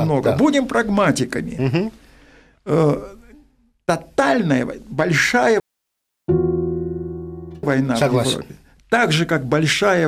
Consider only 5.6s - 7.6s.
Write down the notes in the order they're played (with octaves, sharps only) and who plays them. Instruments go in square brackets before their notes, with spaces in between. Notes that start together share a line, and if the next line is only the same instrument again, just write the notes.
[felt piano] E2 F4 F#4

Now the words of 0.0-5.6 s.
много. Да. Будем прагматиками. Угу. Тотальная, большая